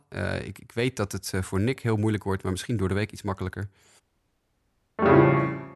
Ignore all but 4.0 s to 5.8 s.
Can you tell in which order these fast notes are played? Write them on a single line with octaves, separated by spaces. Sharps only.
A3 G3 C#3 A2 F3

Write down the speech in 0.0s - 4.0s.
Uh, ik, ik, weet dat het voor Nick heel moeilijk wordt, maar misschien door de week iets makkelijker.